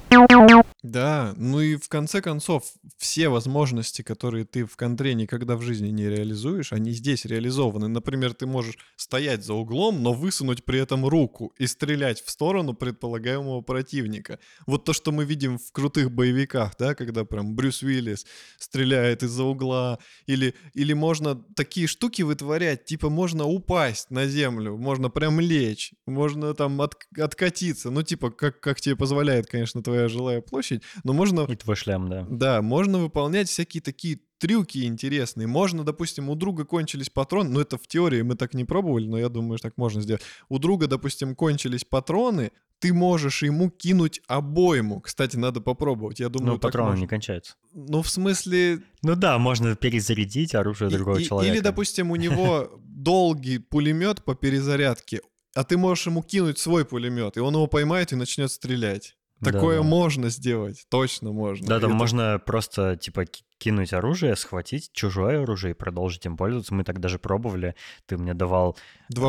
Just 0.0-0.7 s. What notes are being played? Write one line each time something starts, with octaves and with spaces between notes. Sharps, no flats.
B3
B3
A3
A#3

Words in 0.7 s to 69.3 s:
Да, ну и в конце концов, все возможности, которые ты в контре никогда в жизни не реализуешь, они здесь реализованы. Например, ты можешь стоять за углом, но высунуть при этом руку и стрелять в сторону предполагаемого противника. Вот то, что мы видим в крутых боевиках, да, когда прям Брюс Уиллис стреляет из-за угла, или, или можно такие штуки вытворять, типа можно упасть на землю, можно прям лечь, можно там от, откатиться, ну типа как, как тебе позволяет, конечно, твоя жилая площадь, площадь, но можно... И твой шлем, да. Да, можно выполнять всякие такие трюки интересные. Можно, допустим, у друга кончились патроны, ну это в теории мы так не пробовали, но я думаю, что так можно сделать. У друга, допустим, кончились патроны, ты можешь ему кинуть обойму. Кстати, надо попробовать. Я думаю, Но патроны можно. не кончаются. Ну, в смысле... Ну да, можно перезарядить оружие и, другого и, человека. Или, допустим, у него долгий пулемет по перезарядке, а ты можешь ему кинуть свой пулемет, и он его поймает и начнет стрелять. Такое да, можно сделать, точно можно. Да, там Это... можно просто, типа, кинуть оружие, схватить чужое оружие и продолжить им пользоваться. Мы так даже пробовали. Ты мне давал... Два